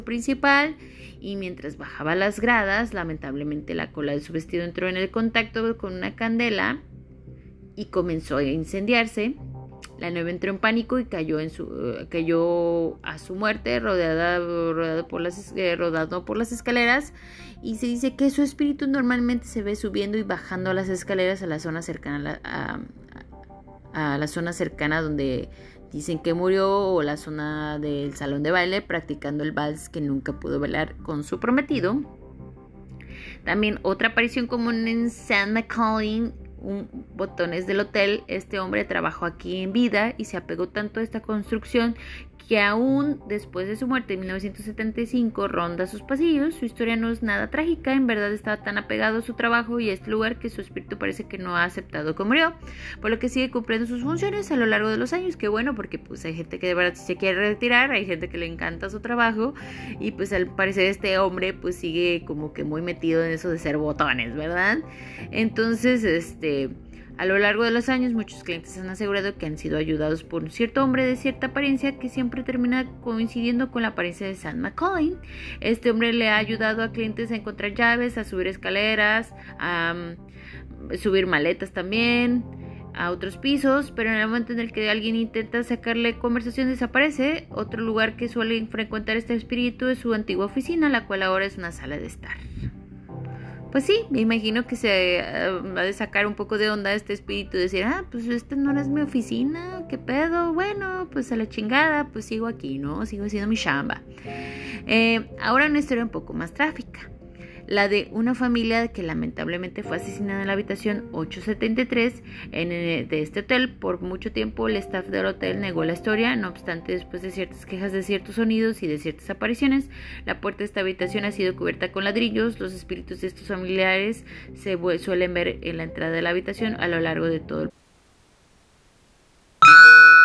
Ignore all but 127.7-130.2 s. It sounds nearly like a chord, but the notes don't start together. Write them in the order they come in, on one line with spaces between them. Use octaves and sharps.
E6 D#7 F#6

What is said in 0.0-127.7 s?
principal y mientras bajaba las gradas, lamentablemente la cola de su vestido entró en el contacto con una candela y comenzó a incendiarse. La novia entró en pánico y cayó, a su muerte, rodeada, por las, eh, rodado por las escaleras. Y se dice que su espíritu normalmente se ve subiendo y bajando las escaleras a la zona cercana a, la zona cercana donde dicen que murió o la zona del salón de baile practicando el vals que nunca pudo bailar con su prometido. También otra aparición común en San McCollin un botones del hotel, este hombre trabajó aquí en vida y se apegó tanto a esta construcción que aún después de su muerte en 1975 ronda sus pasillos. Su historia no es nada trágica, en verdad estaba tan apegado a su trabajo y a este lugar que su espíritu parece que no ha aceptado que murió, por lo que sigue cumpliendo sus funciones a lo largo de los años. Qué bueno, porque pues hay gente que de verdad se quiere retirar, hay gente que le encanta su trabajo y pues al parecer este hombre pues sigue como que muy metido en eso de ser botones, ¿verdad? Entonces, este... A lo largo de los años, muchos clientes han asegurado que han sido ayudados por un cierto hombre de cierta apariencia que siempre termina coincidiendo con la apariencia de Sam McCoy. Este hombre le ha ayudado a clientes a encontrar llaves, a subir escaleras, a mm, subir maletas también, a otros pisos, pero en el momento en el que alguien intenta sacarle conversación desaparece. Otro lugar que suele frecuentar este espíritu es su antigua oficina, la cual ahora es una sala de estar. Pues sí, me imagino que se eh, va a sacar un poco de onda este espíritu y decir, ah, pues esta no es mi oficina, qué pedo, bueno, pues a la chingada, pues sigo aquí, ¿no? Sigo haciendo mi chamba. Eh, ahora una historia un poco más trágica la de una familia que lamentablemente fue asesinada en la habitación 873 en, eh, de este hotel. Por mucho tiempo el staff del hotel negó la historia, no obstante después de ciertas quejas de ciertos sonidos y de ciertas apariciones, la puerta de esta habitación ha sido cubierta con ladrillos, los espíritus de estos familiares se suelen ver en la entrada de la habitación a lo largo de todo el